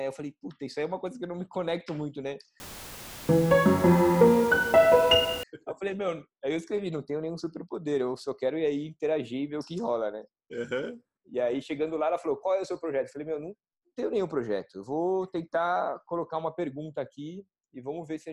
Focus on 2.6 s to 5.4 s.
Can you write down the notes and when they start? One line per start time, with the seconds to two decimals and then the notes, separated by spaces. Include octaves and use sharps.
3.29 E3
3.51 C#5
3.66 F#2
3.84 F2
4.21 A#3
4.52 F#6
4.74 E5
4.92 B4
5.11 F7